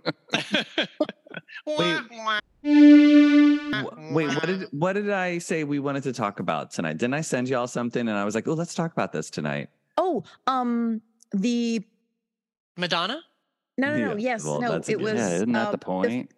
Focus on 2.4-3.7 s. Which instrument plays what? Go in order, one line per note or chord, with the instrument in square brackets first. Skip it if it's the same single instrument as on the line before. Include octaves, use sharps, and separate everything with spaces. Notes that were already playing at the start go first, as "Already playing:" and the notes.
[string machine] D4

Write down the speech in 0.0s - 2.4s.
wait,